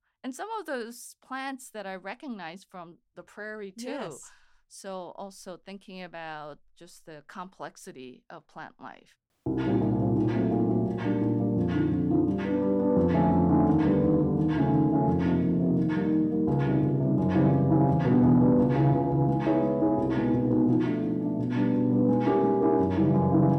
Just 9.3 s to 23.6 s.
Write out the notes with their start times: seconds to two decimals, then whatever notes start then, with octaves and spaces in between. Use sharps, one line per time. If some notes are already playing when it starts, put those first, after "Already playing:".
9.46 C2
9.64 A#2 G3 C4
9.81 C2
9.99 A#2 G3 C4
10.16 A#2
10.33 F#3 A3 C4
10.51 A#2
10.68 F#3 A3 C4
10.86 A#2
11.04 G3 A#3 D4
11.21 A#2
11.39 G3 A#3 D4
11.56 F2
11.74 D3 F3
11.92 F2
12.09 D3 F3
12.27 G3
12.44 B3 D4
12.62 G3
12.79 B3 D4
12.96 F2
13.14 D3 F3 A3 C#4
13.32 F2
13.49 D3 F3 A3 C#4
13.67 D#2
13.84 D3 G3 B3
14.02 D#2
14.20 D3 G3 B3
14.37 D#2
14.55 C#3 F3 A3 C#4
14.72 D#2
14.90 C#3 F3 A3 C#4
15.08 F2
15.24 C3 F3 A#3 D#4
15.43 F2
15.60 C3 F3 A#3 D#4
15.77 D#3
15.94 G3 A#3 D#4
16.12 D#3
16.30 G3 A#3 D#4
16.47 C#2
16.65 C3 D#3 G3
16.82 C#2
17.00 C3 D#3 G3
17.18 F#2
17.35 C#3 E3 G3 C4
17.53 F#2
17.70 C#3 E3 G3 C4
17.88 E2
18.05 B2 G3 B3 D4
18.23 E2
18.40 B2 G3 B3 D4
18.58 C#2
18.75 C#3 E3
18.93 C#2
19.10 C#3 E3
19.28 G#3
19.45 B3 E4 G#4 C#5
19.63 G#3
19.81 B3 E4 G#4 C#5
19.98 C2
20.16 B2 G#3 B3 D#4
20.34 C2
20.51 B2 G#3 B3 D#4
20.68 F3
20.86 A3 D4
21.03 F3
21.21 A3 D4
21.38 B2
21.56 G3 B3 D4
21.73 B2
21.91 G3 B3 D4
22.08 G#3
22.27 C#4 E4 G4 A#4
22.43 G#3
22.61 C#4 E4 G4 A#4
22.79 F#2
22.96 C#3 E3 G3
23.14 F#2
23.31 C#3 E3 G3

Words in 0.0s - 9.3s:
And some of those plants that I recognize from the prairie too. Yes. So also thinking about just the complexity of plant life.